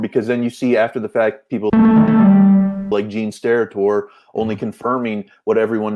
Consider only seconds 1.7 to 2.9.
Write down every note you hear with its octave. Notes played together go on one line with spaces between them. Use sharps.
A3
A3
D#3
A3
G3